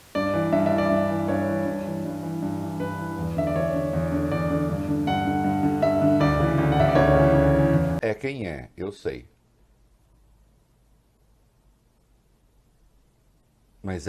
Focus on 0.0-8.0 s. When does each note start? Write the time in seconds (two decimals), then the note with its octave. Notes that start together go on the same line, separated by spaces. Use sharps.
0.15 G2 D5
0.34 E3
0.52 G2 E5
0.66 E5
0.72 E3
0.78 D5
0.91 G2
1.10 E3
1.28 G2 C#5
1.48 E3
1.66 G2
1.86 E3
2.05 G2
2.23 E3
2.42 G2
2.62 E3
2.80 G2 B4
2.99 E3
3.18 E2
3.37 D3 E5
3.47 D5
3.55 E2 C#5
3.74 D3
3.93 E2
4.12 D3
4.31 E2 D5
4.51 D3
4.69 G2
4.88 D3
5.07 G2 F#5
5.25 D3
5.44 G2
5.63 D3
5.82 G2 E5
6.02 D3
6.20 D2 D5
6.39 C#3 E3
6.58 D2
6.72 F#5
6.77 C#3 E3 E5
6.89 D5
6.95 D2 C#5
7.15 C#3 E3
7.33 D2
7.53 C#3 E3
7.71 E2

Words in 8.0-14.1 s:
é quem é, eu sei. Mas